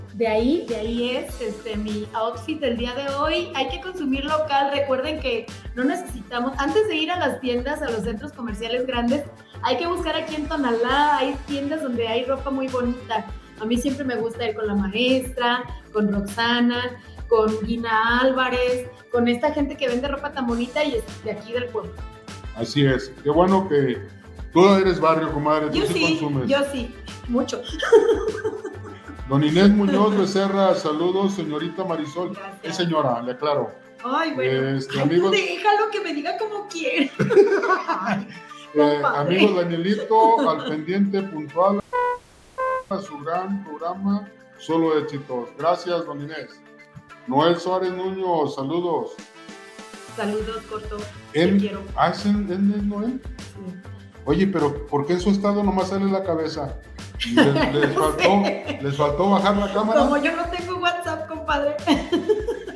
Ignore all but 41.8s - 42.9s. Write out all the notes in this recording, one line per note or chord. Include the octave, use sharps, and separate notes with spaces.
B4
C5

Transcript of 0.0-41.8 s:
De ahí, de ahí es este, mi outfit del día de hoy. Hay que consumir local. Recuerden que no necesitamos, antes de ir a las tiendas, a los centros comerciales grandes, Hay que buscar aquí en Tonalá, hay tiendas donde hay ropa muy bonita. A mí siempre me gusta ir con la maestra, con Roxana, con Gina Álvarez, con esta gente que vende ropa tan bonita y de aquí del pueblo. Así es. Qué bueno que tú eres barrio, comadre. Yo sí, yo sí, mucho. Don Inés Muñoz Becerra, saludos, señorita Marisol. Es señora, le aclaro. Ay, bueno. Este, amigos... Déjalo que me diga como quiere. eh, amigos Danielito, al pendiente puntual